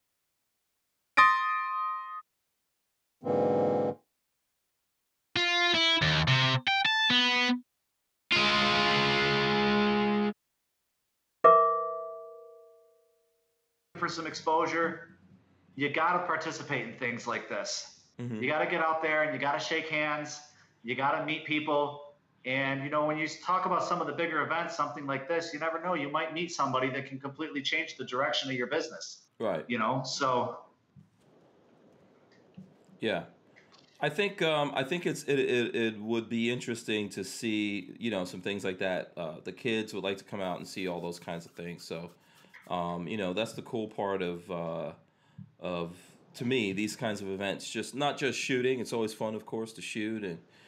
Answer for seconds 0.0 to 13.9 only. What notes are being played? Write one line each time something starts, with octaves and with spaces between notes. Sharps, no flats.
C6 D#6 A6 A#6 D7
G#2 B2 D3 E3 A#3 C4
F4
E4
D#2
C3
G5
A5
B3
G#3 F4
A#4 B4 E5 D6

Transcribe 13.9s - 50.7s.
for some exposure, you got to participate in things like this. You got to get out there and you got to shake hands. You got to meet people. And you know, when you talk about some of the bigger events, something like this, you never know. You might meet somebody that can completely change the direction of your business. Right. You know, so Yeah, I think um, I think it's it, it it would be interesting to see you know some things like that. Uh, the kids would like to come out and see all those kinds of things. So, um, you know, that's the cool part of uh, of to me these kinds of events. Just not just shooting. It's always fun, of course, to shoot and